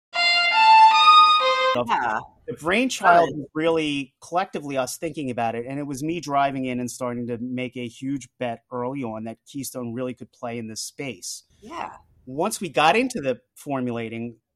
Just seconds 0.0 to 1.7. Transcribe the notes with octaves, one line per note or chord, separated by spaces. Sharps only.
F5
A5
D#6
C5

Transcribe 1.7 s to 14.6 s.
of yeah. the brainchild really collectively us thinking about it and it was me driving in and starting to make a huge bet early on that keystone really could play in this space Yeah. once we got into the formulating